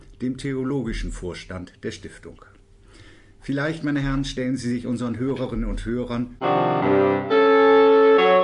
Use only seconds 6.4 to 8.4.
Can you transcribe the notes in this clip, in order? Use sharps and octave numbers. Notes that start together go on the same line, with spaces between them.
C3 D#3 F3 D4 F#4
G2 C3
C#4 A4
F#3 C#5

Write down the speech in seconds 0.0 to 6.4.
dem theologischen Vorstand der Stiftung. Vielleicht, meine Herren, stellen Sie sich unseren Hörerinnen und Hörern